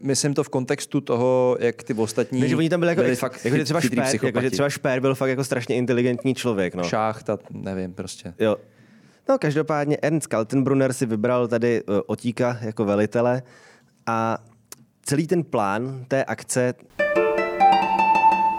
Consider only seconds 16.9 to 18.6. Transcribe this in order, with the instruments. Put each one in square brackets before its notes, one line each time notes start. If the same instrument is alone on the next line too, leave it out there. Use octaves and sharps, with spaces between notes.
[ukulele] D5
F4 A4 D5
E5
G5
A#5
A5
A5
A5
A5